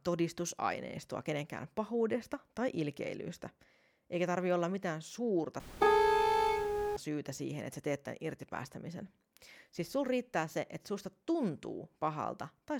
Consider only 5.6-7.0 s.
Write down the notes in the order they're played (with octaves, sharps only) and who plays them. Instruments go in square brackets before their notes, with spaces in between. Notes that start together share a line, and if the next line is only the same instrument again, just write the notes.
[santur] G#4 [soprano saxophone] A4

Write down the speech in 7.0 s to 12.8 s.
syytä siihen, että sä teet tämän irtipäästämisen. Siis sun riittää se, että susta tuntuu pahalta tai